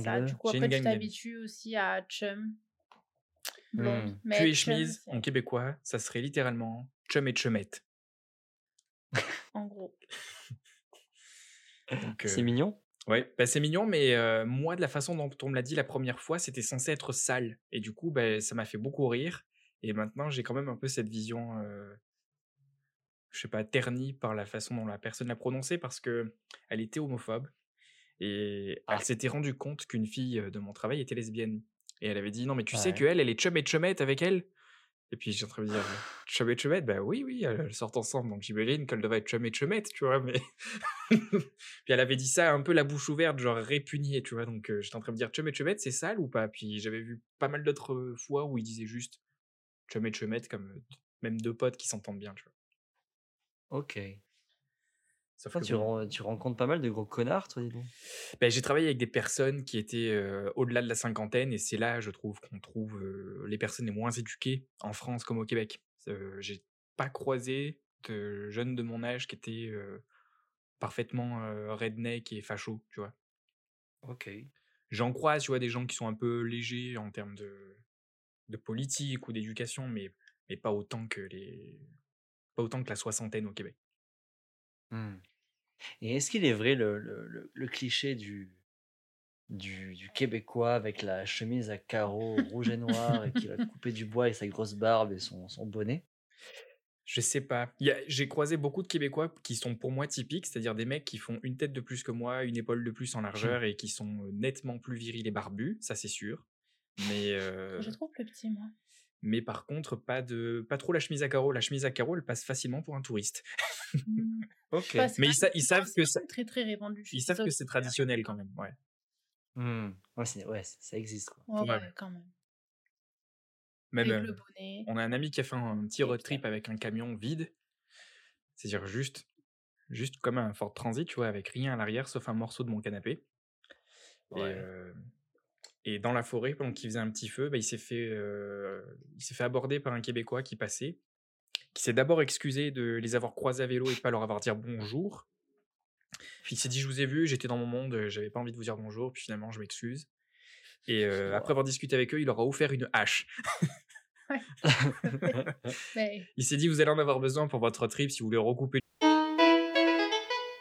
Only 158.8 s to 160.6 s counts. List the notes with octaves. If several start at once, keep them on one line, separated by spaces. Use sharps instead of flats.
D#4 A4
E4 B4
E4 C#5
B4
G#4
A4
B4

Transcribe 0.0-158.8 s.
ça. Du coup, après, une tu t'habitues aussi à chum. Blonde. Mais Cul et chemise, c'est- en québécois, ça serait littéralement chum et chumette. En gros. Donc, euh, C'est mignon. Ouais, bah c'est mignon, mais euh, moi, de la façon dont on me l'a dit la première fois, c'était censé être sale. Et du coup, bah, ça m'a fait beaucoup rire. Et maintenant, j'ai quand même un peu cette vision, euh, je sais pas, ternie par la façon dont la personne l'a prononcé parce que elle était homophobe. Et Ah. elle s'était rendue compte qu'une fille euh, de mon travail était lesbienne. Et elle avait dit, non, mais tu sais qu'elle, elle est chum et chumette avec elle. Et puis, j'ai en train de me dire, chum et chumette, bah oui, oui, elles sortent ensemble. Donc, j'imagine qu'elle devait être chum et chumette, tu vois, mais. puis elle avait dit ça un peu la bouche ouverte, genre répugnée, tu vois. Donc, euh, j'étais en train de me dire, chum et chumette, c'est sale ou pas? Puis, j'avais vu pas mal d'autres fois où il disait juste chum et chumette, comme euh, même deux potes qui s'entendent bien, tu vois. Ok. Sauf Toi, que tu, bon. ren- tu rencontres pas mal de gros connards, toi, dis donc. Ben, j'ai travaillé avec des personnes qui étaient euh, au-delà de la cinquantaine et c'est là, je trouve, qu'on trouve euh, les personnes les moins éduquées en France comme au Québec. Euh, j'ai pas croisé de jeunes de mon âge qui étaient euh, parfaitement euh, redneck et facho, tu vois. Ok. J'en croise, tu vois, des gens qui sont un peu légers en termes de, de politique ou d'éducation, mais, mais pas autant que les pas autant que la soixantaine au Québec. Hmm. Et est-ce qu'il est vrai le, le, le, le cliché du, du, du Québécois avec la chemise à carreaux rouge et noir et qui va couper du bois avec sa grosse barbe et son, son bonnet? Je sais pas. J'ai croisé beaucoup de Québécois qui sont pour moi typiques, c'est-à-dire des mecs qui font une tête de plus que moi, une épaule de plus en largeur et qui sont nettement plus virils et barbus, ça c'est sûr. Mais, euh, Je trouve plus petit, moi. Mais par contre, pas, de, pas trop la chemise à carreaux. La chemise à carreaux, elle passe facilement pour un touriste. Hmm. Ok. Bah, Mais ils, sa- même- ils savent que c'est ça, très très répandu. ils savent que c'est traditionnel quand même. Ouais. Hmm. Ouais, ça existe. Quoi. Ouais, Ouais. ouais, quand même. Même, Avec euh, le bonnet. on a un ami qui a fait un petit Et road trip avec un camion vide. C'est-à-dire juste, juste comme un Ford Transit, tu vois, avec rien à l'arrière sauf un morceau de mon canapé. Et, Ouais. euh, et dans la forêt, pendant qu'il faisait un petit feu, bah, il s'est fait, euh, il s'est fait aborder par un Québécois qui passait, qui s'est d'abord excusé de les avoir croisés à vélo et de pas leur avoir dit bonjour. Puis il s'est dit je vous ai vu, j'étais dans mon monde, j'avais pas envie de vous dire bonjour, puis finalement je m'excuse. Et euh, Wow. après avoir discuté avec eux, il leur a offert une hache. Il s'est dit vous allez en avoir besoin pour votre trip si vous voulez recouper